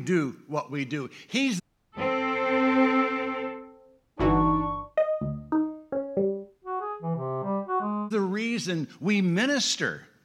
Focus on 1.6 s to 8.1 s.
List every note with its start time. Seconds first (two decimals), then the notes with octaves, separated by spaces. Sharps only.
1.96 C4 A4
4.19 G1 E3 D4 D#4 F#4 C#6
4.97 D#5
5.21 D2
5.52 D#4
5.92 C#4
6.17 G3
6.64 F#4
6.81 G#4
7.02 E3
7.16 C3
7.44 G3
7.67 F#4
7.81 G#3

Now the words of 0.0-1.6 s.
do what we do, He's